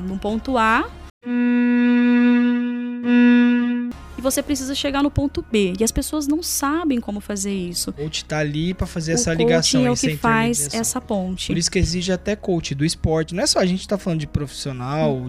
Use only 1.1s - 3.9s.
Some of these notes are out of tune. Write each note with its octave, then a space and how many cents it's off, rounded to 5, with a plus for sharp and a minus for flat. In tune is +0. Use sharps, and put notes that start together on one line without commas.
B3 -30
B3 -35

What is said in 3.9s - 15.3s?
e você precisa chegar no ponto B. E as pessoas não sabem como fazer isso. O coach tá ali para fazer o essa ligação. é o que faz essa ponte. Por isso que exige até coach do esporte. Não é só a gente tá falando de profissional,